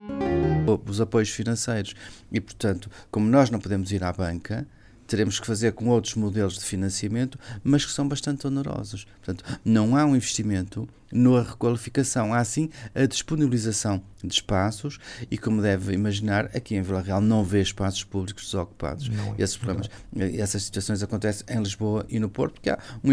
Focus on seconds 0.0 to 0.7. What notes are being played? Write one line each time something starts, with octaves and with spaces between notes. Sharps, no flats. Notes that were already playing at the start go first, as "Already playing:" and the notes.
Already playing: G#3
C#4
G4
D#2 F4
D#3 G4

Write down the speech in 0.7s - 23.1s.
os apoios financeiros. E, portanto, como nós não podemos ir à banca, teremos que fazer com outros modelos de financiamento, mas que são bastante onerosos. Portanto, não há um investimento na requalificação, há sim a disponibilização de espaços e, como deve imaginar, aqui em Vila Real não vê espaços públicos desocupados. Não, é Esses problemas, essas situações acontecem em Lisboa e no Porto, porque há um